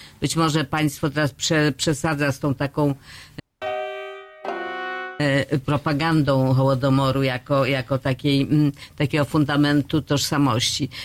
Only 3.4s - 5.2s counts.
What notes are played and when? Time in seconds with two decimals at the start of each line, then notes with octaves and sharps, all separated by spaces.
3.62 G4 D#5 F#5
4.45 G3 C4 F4 F#4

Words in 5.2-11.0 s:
propagandą Hołodomoru jako, jako takiej, mm, takiego fundamentu tożsamości.